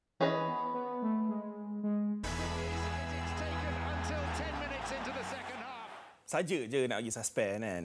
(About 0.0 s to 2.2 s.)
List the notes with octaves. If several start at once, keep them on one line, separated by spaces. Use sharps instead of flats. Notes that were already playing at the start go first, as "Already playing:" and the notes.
E3 C#4 G#4 B4 D#5
B3
B3
A3
G#3
G#3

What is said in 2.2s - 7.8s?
Saja je nak bagi suspend kan.